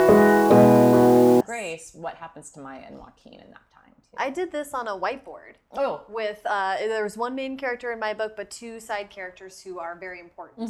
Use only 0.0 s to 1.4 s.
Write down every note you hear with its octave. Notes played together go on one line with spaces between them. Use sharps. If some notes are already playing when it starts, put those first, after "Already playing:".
Already playing: E3 F#4
G#3
B2 G#3
F#4